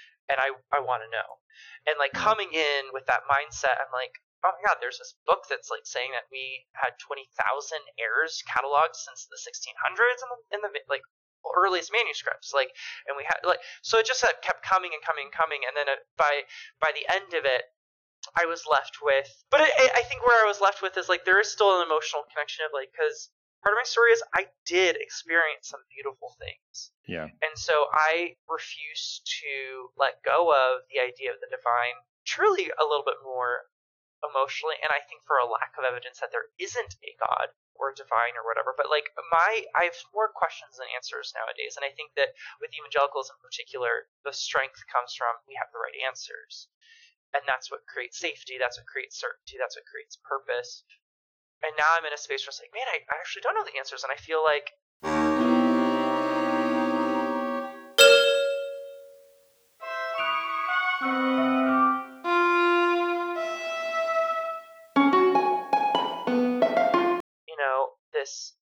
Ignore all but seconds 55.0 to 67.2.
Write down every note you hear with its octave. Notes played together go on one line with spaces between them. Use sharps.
D#2 G4 C#5
C3 B3 D#4 E4
A#4 C#5 F6 E7
C5 E5
E4 C#6 D#6 F#6 D7 F7
F#5
C4 B4 D#5 F#5 E6 F#6
E5 E6
F#4 G4 D6 F6
F4
E5
C#4
F#4
G#5
G#5
B5
B3
E5
F5
F4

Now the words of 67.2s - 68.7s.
you know this